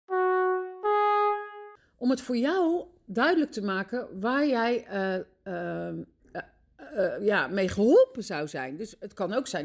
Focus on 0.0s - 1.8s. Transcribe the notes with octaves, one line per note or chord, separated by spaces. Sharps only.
F#4
G#4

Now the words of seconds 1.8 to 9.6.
om het voor jou duidelijk te maken waar jij uh, uh, uh, ja, mee geholpen zou zijn. Dus het kan ook zijn